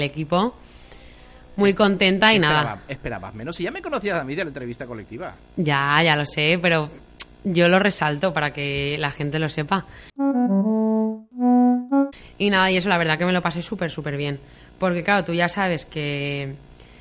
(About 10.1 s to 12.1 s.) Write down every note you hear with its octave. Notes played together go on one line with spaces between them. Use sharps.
C#4
B3
G3
A3
B3
C#4